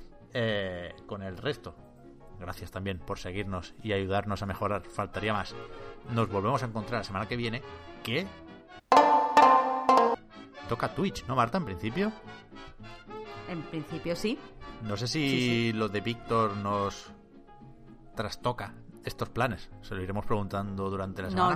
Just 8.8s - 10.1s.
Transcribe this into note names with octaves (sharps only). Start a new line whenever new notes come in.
C4
D4
D4
C4
C4
A#3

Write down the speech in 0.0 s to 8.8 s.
Eh, con el resto. Gracias también por seguirnos y ayudarnos a mejorar. Faltaría más. Nos volvemos a encontrar la semana que viene. Que